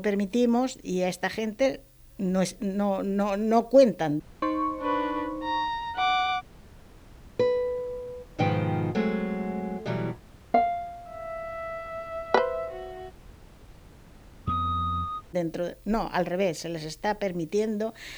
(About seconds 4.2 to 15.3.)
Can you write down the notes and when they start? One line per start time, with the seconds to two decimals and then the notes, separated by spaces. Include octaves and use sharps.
4.42 D#4 C5 C#6
4.81 D4 B4
5.44 A#5
5.95 F#5 D6
7.39 B4
8.38 G#2 B2 D#3 F3 B4 G5
8.95 F#3 G#3 A3 C4
9.86 B2 E3 F#3 G3
10.54 F5
11.10 E5
12.34 B4 C5
12.70 F#4
14.47 F2 B3 D#6